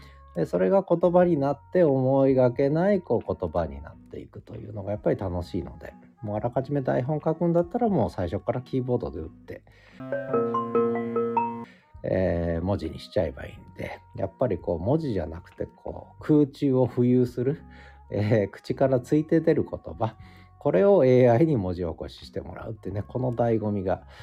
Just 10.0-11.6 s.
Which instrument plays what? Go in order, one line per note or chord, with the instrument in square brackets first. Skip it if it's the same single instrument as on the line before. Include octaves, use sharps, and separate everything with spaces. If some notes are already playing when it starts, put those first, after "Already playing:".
Already playing: [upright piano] C3
[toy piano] C#5
[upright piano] C3
[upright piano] A#2 [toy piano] A#4
[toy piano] C6
[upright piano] A#2 [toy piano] A#4
[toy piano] F5
A#4
A#5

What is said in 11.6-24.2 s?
えー、文字にしちゃえばいいんでやっぱりこう文字じゃなくてこう空中を浮遊する、えー、口からついて出る言葉 これを AI に文字起こししてもらうってねこの醍醐味が